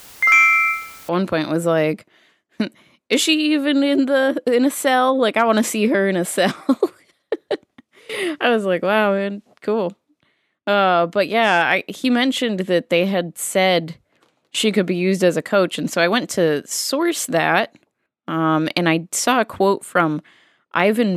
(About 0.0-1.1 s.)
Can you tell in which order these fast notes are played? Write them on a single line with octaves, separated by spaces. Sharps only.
C7 E6 D7